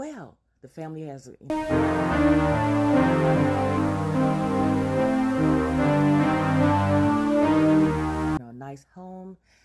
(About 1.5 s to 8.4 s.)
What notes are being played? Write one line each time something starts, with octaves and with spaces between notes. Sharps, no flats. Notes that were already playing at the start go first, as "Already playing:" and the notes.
Already playing: D#4
F2 C3 D#3
D#2 D#3 D4
A2
F2 C3 D#3 C4
G2 D3
G2 D#3
G2 D#3 C4
G2 D#3
A2 C4
D#2 D#3
G2 D3 D4
G2 D#3 C4
G2 D3 D4
A2
G2 D#3 D#4
D#2 D#3